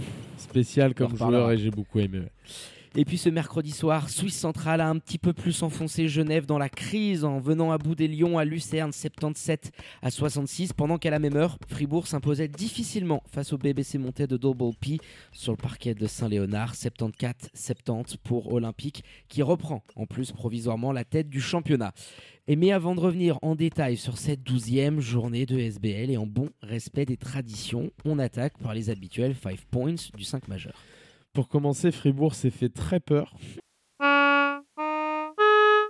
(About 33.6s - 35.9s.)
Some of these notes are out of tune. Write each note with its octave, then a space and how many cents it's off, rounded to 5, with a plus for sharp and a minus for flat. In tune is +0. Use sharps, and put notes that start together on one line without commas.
C#4 +40
D#4 -20
G#4 +30